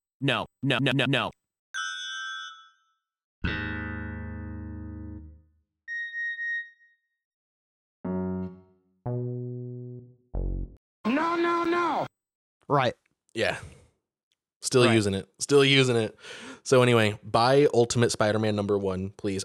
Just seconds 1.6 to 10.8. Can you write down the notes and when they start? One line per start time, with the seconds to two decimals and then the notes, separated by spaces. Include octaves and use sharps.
1.74 E6 F#6 G6
3.44 D#2 G#2
5.88 A#6
8.05 F#2
9.06 B2
10.34 F#1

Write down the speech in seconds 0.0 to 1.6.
no, no, no, no, no.